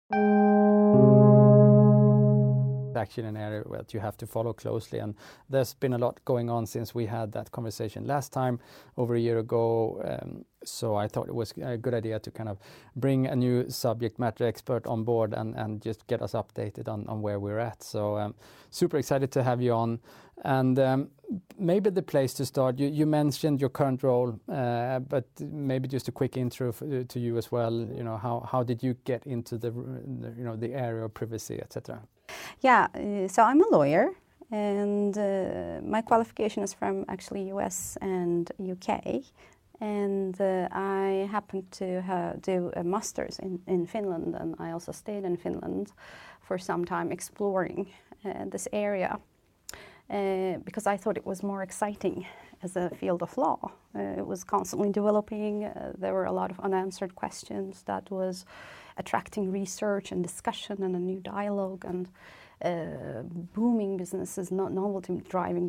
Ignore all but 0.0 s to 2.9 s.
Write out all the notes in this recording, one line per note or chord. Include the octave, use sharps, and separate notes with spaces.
G#3 G5
C3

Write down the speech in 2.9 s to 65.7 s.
actually an area that you have to follow closely, and there's been a lot going on since we had that conversation last time over a year ago. Um, so I thought it was a good idea to kind of bring a new subject matter expert on board and, and just get us updated on, on where we're at. So um, super excited to have you on. And um, maybe the place to start, you, mentioned your current role, uh, but maybe just a quick intro to you as well. You know, how, how did you get into the, you know, the area of privacy, etc.? Yeah, uh, so I'm a lawyer and uh, my qualification is from actually US and UK and uh, I happened to do a master's in, in Finland, and I also stayed in Finland for some time exploring uh, this area uh, because I thought it was more exciting as a field of law. Uh, it was constantly developing. Uh, there were a lot of unanswered questions that was attracting research and discussion and a new dialogue and uh, booming businesses, not novelty driving